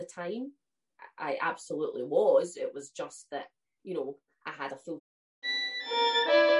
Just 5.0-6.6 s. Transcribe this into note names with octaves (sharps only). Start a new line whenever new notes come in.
B6
A#4 A6
E4 D5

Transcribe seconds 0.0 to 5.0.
the time. I absolutely was. It was just that, you know, I had a full